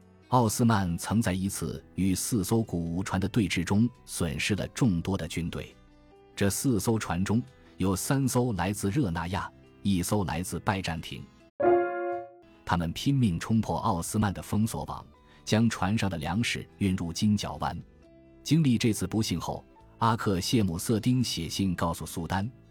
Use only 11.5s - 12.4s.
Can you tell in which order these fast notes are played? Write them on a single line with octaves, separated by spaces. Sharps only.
C#5 F4 F5